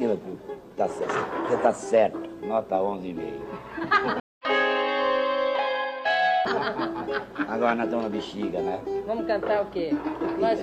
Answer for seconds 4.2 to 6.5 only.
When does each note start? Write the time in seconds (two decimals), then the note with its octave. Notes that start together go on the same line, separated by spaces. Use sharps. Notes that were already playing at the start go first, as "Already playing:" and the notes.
4.45 C4 D#4 G#4 C#5
4.88 C5
5.55 G#5 B5
6.05 E5 F#5 G#5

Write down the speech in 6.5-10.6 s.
Agora nós estamos na bexiga, né? Vamos cantar o quê? Nós